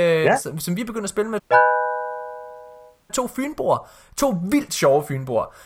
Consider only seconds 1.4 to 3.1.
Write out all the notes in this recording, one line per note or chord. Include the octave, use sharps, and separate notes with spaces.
B4 D#5 G#5 B5 F#6 G6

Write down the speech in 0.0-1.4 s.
ja. som, som vi er begyndt at spille med.